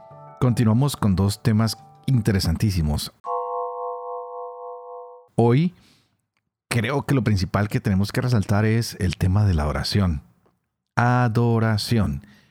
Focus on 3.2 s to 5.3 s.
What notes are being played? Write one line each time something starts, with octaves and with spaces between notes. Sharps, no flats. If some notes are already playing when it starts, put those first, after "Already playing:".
B4 F5 G#5 A#5 C6 C#6